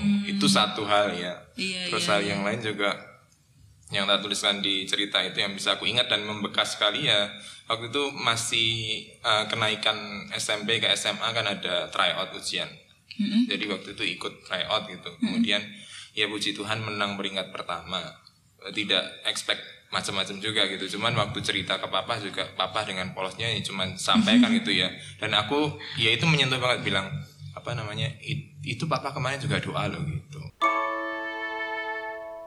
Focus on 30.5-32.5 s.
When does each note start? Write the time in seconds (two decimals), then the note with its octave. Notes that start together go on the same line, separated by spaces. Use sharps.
30.62 E4 A4 C#5 A5 D6 C#7